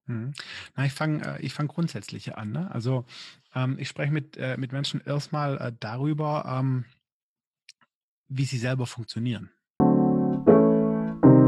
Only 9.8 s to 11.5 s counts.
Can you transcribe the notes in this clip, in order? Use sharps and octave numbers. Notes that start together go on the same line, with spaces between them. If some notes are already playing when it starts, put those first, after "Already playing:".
Already playing: D3 F#3 A3 C4
E3 A3 C#4 E4
C3 D#3 G3 C4 D#4